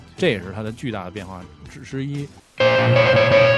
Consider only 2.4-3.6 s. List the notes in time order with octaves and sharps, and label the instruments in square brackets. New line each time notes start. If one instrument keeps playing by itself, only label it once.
[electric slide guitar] A#2 C5
A#2
A#2 C#5
C5
A#2 C#5
A#2 C#5